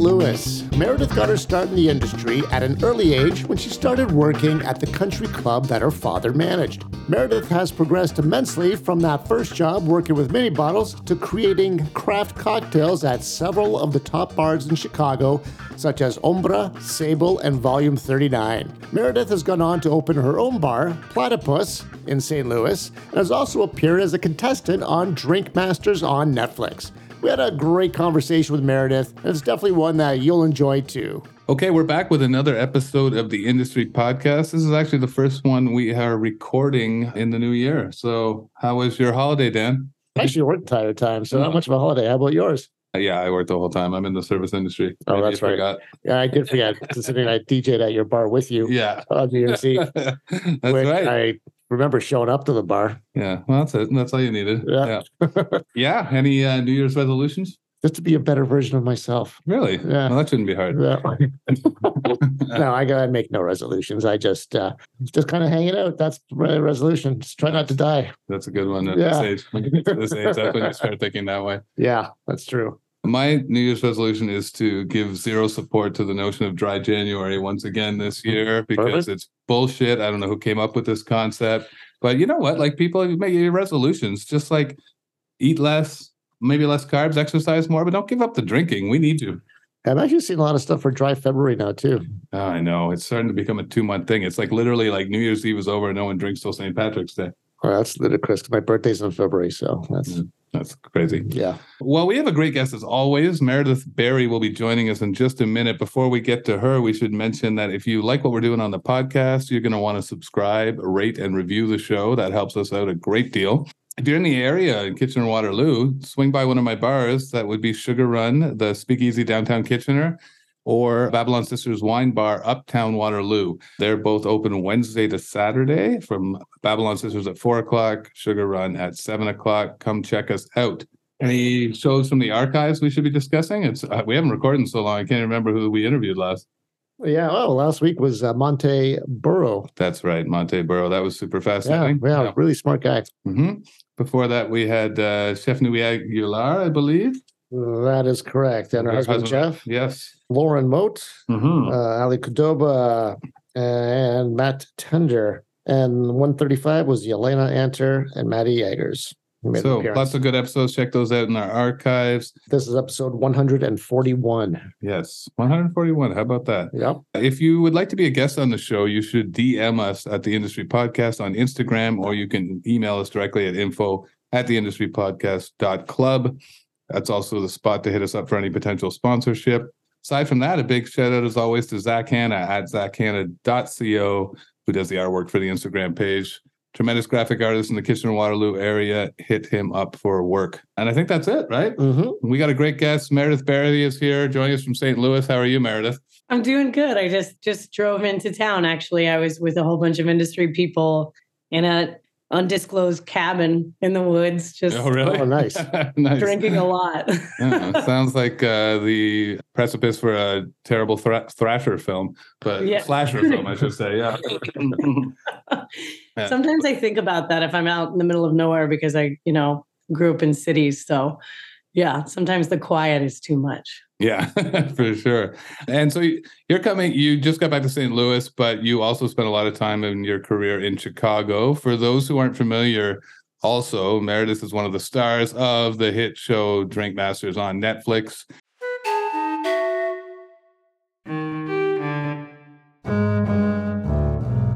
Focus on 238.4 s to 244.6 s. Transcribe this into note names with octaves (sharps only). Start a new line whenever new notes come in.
B4
G#4 A5
D#4
F#4 E5
D#3
G4
D3
G#2 G#3
G2 G#3
D2 A2
B1 G#2